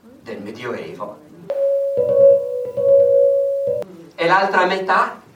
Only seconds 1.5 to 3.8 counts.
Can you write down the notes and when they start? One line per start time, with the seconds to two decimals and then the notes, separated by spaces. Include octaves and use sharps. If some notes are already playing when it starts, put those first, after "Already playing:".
Already playing: C#5
1.97 B4 D5
2.09 C#5
2.21 B4
2.65 B4
2.77 C#5
2.89 B4
3.00 C#5
3.67 B4 D5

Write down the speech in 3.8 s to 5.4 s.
E l'altra metà